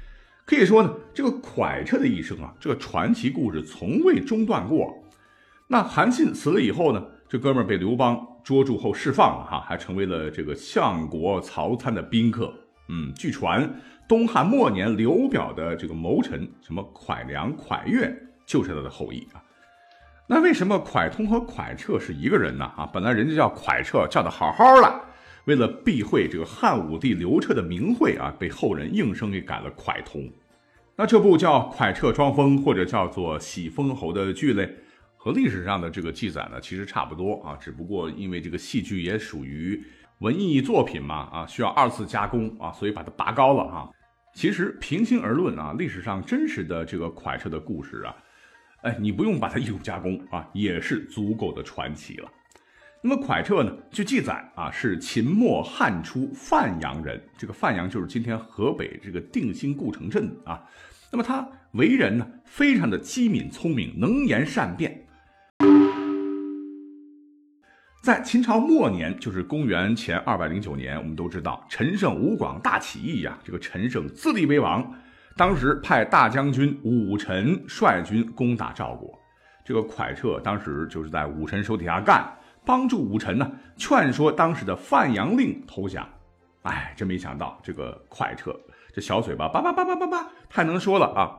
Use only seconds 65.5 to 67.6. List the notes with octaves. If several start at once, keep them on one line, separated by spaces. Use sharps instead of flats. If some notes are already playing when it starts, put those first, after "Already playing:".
D4 G4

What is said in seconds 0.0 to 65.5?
可以说呢，这个蒯彻的一生啊，这个传奇故事从未中断过。那韩信死了以后呢，这哥们儿被刘邦捉住后释放了哈，还成为了这个相国曹参的宾客。嗯，据传。东汉末年，刘表的这个谋臣什么蒯良、蒯越就是他的后裔啊。那为什么蒯通和蒯彻是一个人呢？啊，本来人家叫蒯彻，叫的好好的，为了避讳这个汉武帝刘彻的名讳啊，被后人应声给改了蒯通。那这部叫《蒯彻装疯》或者叫做《喜封侯》的剧类，和历史上的这个记载呢，其实差不多啊，只不过因为这个戏剧也属于文艺作品嘛，啊，需要二次加工啊，所以把它拔高了哈。其实平心而论啊，历史上真实的这个蒯彻的故事啊，哎，你不用把它艺术加工啊，也是足够的传奇了。那么蒯彻呢，据记载啊，是秦末汉初范阳人，这个范阳就是今天河北这个定兴故城镇啊。那么他为人呢，非常的机敏聪明，能言善辩。